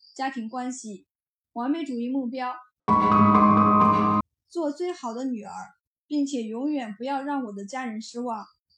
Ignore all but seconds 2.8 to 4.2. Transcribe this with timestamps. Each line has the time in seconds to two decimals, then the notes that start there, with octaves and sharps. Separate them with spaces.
2.88 G#2 B5 C#6
3.12 C#6 D#6
3.19 G#2
3.34 C6 D6
3.50 G#2
3.57 C#6 D#6
3.80 G#2 C6 D6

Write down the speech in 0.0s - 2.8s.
家庭关系、完美主义目标、